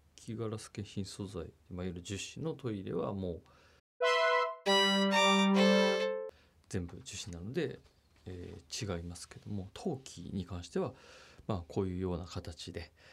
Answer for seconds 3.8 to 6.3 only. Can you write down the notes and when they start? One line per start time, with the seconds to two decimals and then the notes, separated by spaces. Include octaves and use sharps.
4.00 B4 E5 C6
4.66 G3 B5
5.12 A#5 D6
5.54 A4 C5